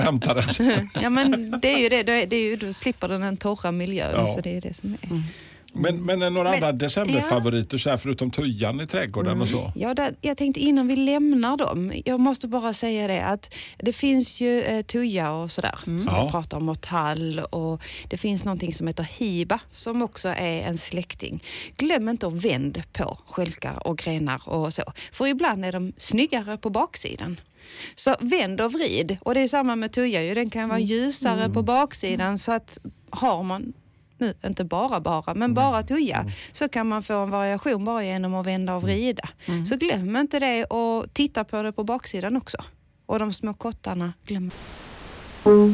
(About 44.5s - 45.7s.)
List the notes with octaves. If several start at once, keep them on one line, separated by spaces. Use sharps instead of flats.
G#3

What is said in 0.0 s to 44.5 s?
och hämtar den. Ja men det är ju det, det är, det är ju, då slipper den den torra miljön Ja. så det är det som är. Men, men är några andra decemberfavoriter så här, förutom tujan i trädgården och så? Ja, där, jag tänkte innan vi lämnar dem, jag måste bara säga det att det finns ju eh, tuja och sådär som Ja. vi pratar om och tall och det finns någonting som heter hiba som också är en släkting. Glöm inte att vänd på skälkar och grenar och så, för ibland är de snyggare på baksidan. Så vänd och vrid och det är samma med tuja ju, den kan vara ljusare på baksidan så att har man nu, inte bara bara, men bara tuja, så kan man få en variation bara genom att vända och vrida. Så glöm inte det och titta på det på baksidan också. Och de små kottarna, glöm